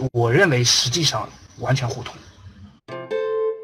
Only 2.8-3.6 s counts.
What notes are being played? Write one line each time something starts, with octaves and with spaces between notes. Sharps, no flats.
C3 F3
A4 C5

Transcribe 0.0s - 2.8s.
我认为实际上完全互通，